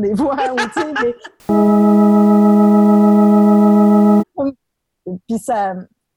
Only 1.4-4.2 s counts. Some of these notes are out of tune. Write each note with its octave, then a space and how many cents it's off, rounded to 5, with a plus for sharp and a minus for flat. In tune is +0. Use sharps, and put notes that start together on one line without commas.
G#3 +0 E4 -25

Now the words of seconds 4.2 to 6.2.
puis ça